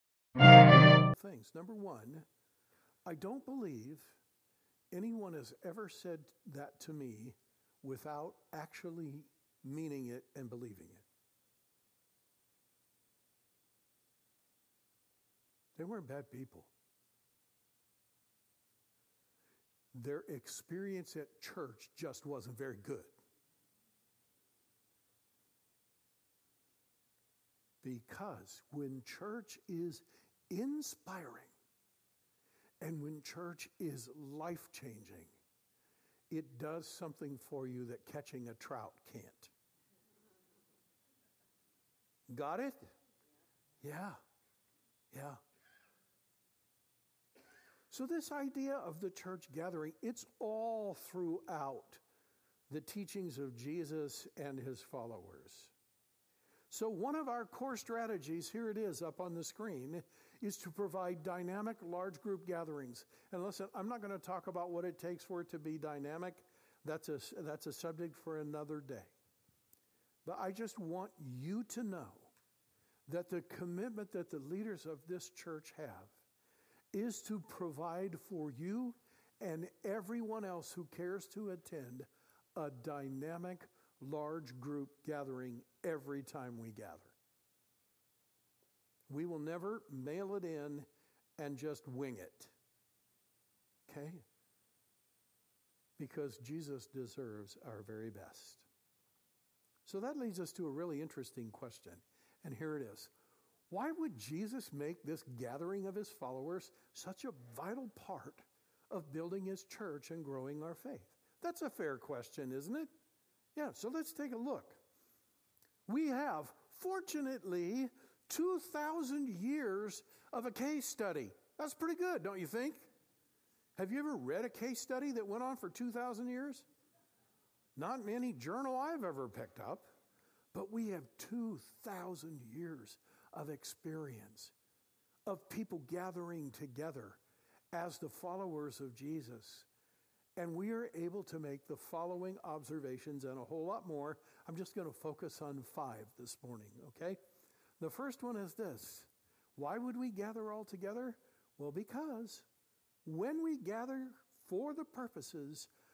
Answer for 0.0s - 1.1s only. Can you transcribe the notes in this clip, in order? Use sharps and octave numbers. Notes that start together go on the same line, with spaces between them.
C3 D#3 F#3 F5
D5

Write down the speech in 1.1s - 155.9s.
things. Number one, I don't believe anyone has ever said that to me without actually meaning it and believing it. They weren't bad people. Their experience at church just wasn't very good. Because when church is inspiring and when church is life changing, it does something for you that catching a trout can't. Got it? Yeah. Yeah. So, this idea of the church gathering, it's all throughout the teachings of Jesus and his followers. So, one of our core strategies, here it is up on the screen, is to provide dynamic large group gatherings. And listen, I'm not going to talk about what it takes for it to be dynamic, that's a, that's a subject for another day. But I just want you to know that the commitment that the leaders of this church have is to provide for you and everyone else who cares to attend a dynamic large group gathering every time we gather. We will never mail it in and just wing it. Okay? Because Jesus deserves our very best. So that leads us to a really interesting question. And here it is Why would Jesus make this gathering of his followers such a vital part of building his church and growing our faith? That's a fair question, isn't it? Yeah, so let's take a look. We have, fortunately, 2,000 years of a case study. That's pretty good, don't you think? Have you ever read a case study that went on for 2,000 years? Not in any journal I've ever picked up, but we have 2,000 years of experience of people gathering together as the followers of Jesus and we are able to make the following observations and a whole lot more. I'm just going to focus on five this morning, okay? The first one is this Why would we gather all together? Well, because when we gather for the purposes